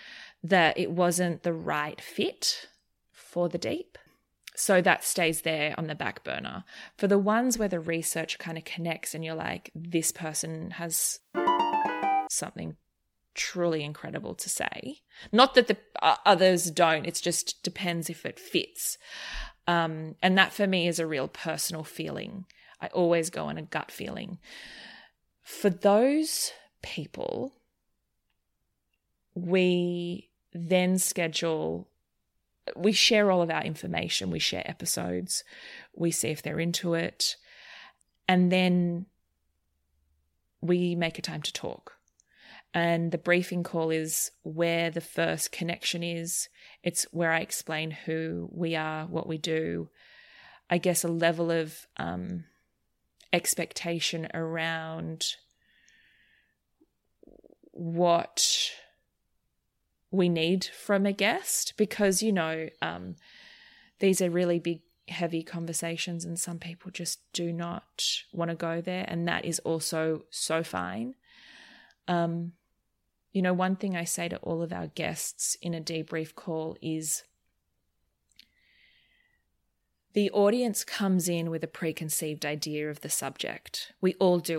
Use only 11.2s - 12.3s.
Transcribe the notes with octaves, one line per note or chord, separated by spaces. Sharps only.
D4 F4 A4
B5
A#5
A5
D#4 G#4 B4 G#5
G5